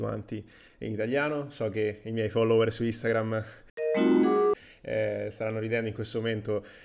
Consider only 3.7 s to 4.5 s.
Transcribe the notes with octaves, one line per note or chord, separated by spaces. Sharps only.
A#4 D#5
G3 A3 C4 D#4 F4 F#4
G#4 F#5 D6